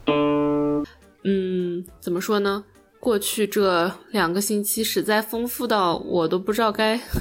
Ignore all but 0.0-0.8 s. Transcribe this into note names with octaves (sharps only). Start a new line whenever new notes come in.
D3